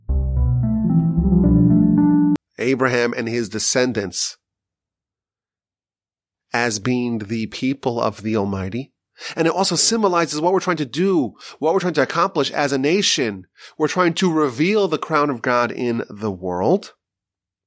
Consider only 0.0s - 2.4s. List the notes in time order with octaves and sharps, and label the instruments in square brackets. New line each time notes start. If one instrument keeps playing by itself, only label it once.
[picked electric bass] C2
B2
A3
[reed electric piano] F3
[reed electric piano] E3 [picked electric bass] C4
[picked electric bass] C2 [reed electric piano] F3
[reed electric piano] G3
F3
[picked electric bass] B2 [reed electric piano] D4
[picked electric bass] A3
D4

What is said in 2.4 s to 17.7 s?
Abraham and his descendants as being the people of the Almighty. And it also symbolizes what we're trying to do, what we're trying to accomplish as a nation. We're trying to reveal the crown of God in the world.